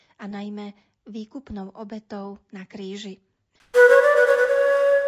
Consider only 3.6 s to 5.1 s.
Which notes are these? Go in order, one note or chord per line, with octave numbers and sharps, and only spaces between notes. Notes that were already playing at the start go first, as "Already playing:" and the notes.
B4
C#5
D5
B4
C#5
B4
C#5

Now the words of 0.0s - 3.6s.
a najmä výkupnou obetou na kríži.